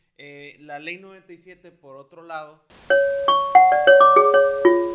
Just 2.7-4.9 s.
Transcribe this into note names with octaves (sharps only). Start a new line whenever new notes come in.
C#5
C#6
F#5
D5
C#5
D6
G#4
C#5
F4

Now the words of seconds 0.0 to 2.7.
Eh, la ley 97, por otro lado,